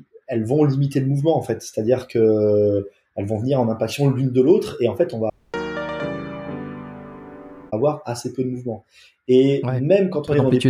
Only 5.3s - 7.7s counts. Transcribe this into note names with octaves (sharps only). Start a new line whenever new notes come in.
D#2 D#3 F#3 A#4
D5
D5
F#2 C#3 E3 G3 D5
F#2 D3 G3 B3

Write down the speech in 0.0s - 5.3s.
elles vont limiter le mouvement, en fait. C'est-à-dire que elles vont venir en impaction l'une de l'autre, et en fait, on va